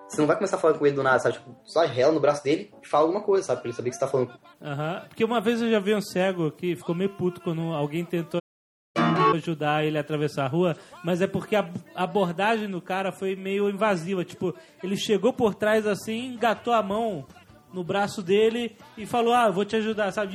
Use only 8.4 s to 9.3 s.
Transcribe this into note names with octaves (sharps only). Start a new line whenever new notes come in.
G#2 E3 A#3 D5
D#3 F#4 A4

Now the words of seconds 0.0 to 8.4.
Você não vai começar falar com ele do nada, sabe? Tipo, só rela no braço dele e fala alguma coisa, sabe? Pra ele saber que você tá falando. Aham. Porque uma vez eu já vi um cego que ficou meio puto quando alguém tentou